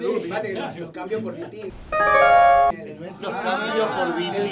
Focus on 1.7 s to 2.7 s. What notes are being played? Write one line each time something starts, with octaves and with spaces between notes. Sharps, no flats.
D#5
G#4
D5
C#5
F5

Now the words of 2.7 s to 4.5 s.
El 20 Los cambió por El Vitín.